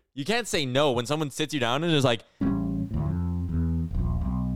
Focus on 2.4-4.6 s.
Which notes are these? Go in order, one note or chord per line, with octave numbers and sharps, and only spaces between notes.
A1 G3 C#4
D2 A2
F2
E2
D#1 A#1
B1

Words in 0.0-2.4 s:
You can't say no when someone sits you down and is like,